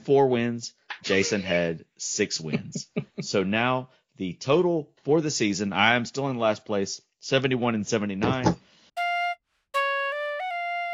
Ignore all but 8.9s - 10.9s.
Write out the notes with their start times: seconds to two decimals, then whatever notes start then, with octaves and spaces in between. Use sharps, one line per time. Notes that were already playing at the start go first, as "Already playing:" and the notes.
8.97 F5
9.74 C#5
10.12 D5
10.40 F#5
10.50 F5